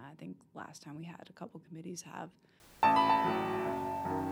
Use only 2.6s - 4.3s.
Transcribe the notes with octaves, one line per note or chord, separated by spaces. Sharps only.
A1 A5
B5
A5
A2 F#3
F#1
F#2 D#3